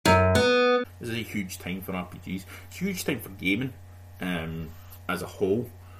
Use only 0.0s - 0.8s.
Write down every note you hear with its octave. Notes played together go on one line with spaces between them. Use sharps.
F#2
B3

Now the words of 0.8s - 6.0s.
This is a huge time for RPGs. It's a huge time for gaming um, as a whole.